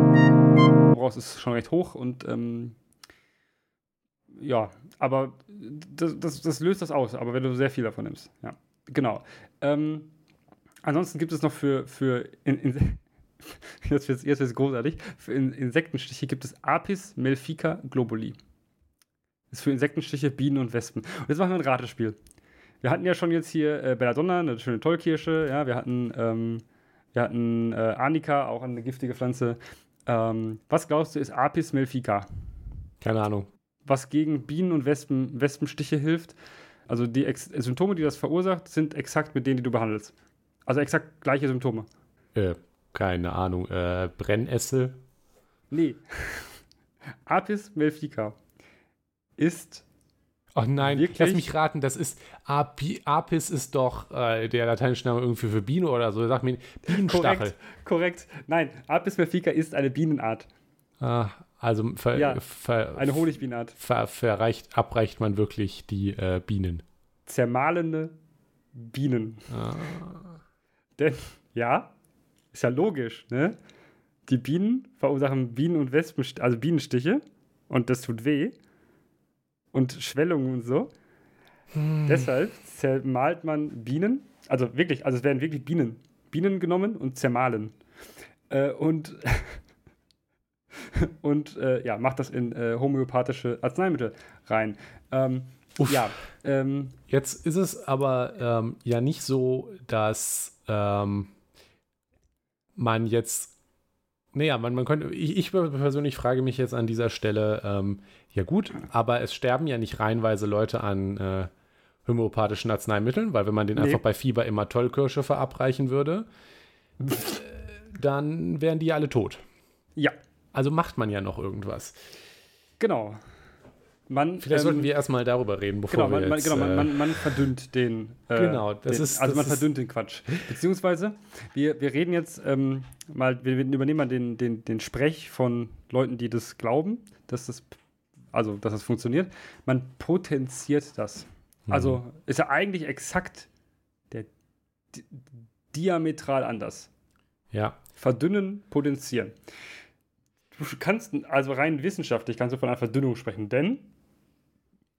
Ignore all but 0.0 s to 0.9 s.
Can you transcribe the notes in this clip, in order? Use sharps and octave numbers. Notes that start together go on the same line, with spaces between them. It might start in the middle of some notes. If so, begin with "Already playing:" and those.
Already playing: C3 D#3 A#3
A#5
C6